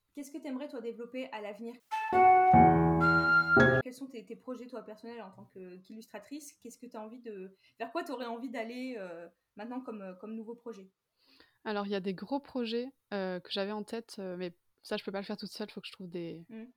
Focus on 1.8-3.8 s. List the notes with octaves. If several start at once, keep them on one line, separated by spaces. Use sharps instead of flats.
A5
F#4 F#5
E2
F6
C3 G#6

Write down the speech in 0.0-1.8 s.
qu'est-ce que tu aimerais, toi, développer à l'avenir?